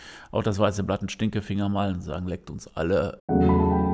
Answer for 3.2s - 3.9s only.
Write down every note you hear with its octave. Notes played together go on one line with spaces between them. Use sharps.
E2 C#3 F#3 A3 F#5
B5
A5
G5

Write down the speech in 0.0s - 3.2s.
auch das weiße Blatt einen Stinkefinger malen und sagen, leckt uns alle.